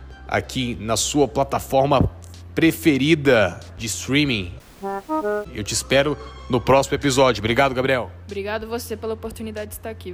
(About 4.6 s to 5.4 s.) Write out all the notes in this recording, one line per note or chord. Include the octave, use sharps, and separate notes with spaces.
G3
D#4
G#3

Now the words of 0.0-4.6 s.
aqui na sua plataforma preferida de streaming.